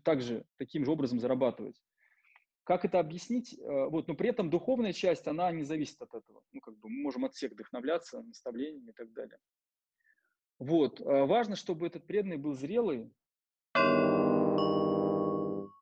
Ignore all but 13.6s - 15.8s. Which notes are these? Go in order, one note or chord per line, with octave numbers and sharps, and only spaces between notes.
E2 G2 D#3 B3 C#5 C6
C#6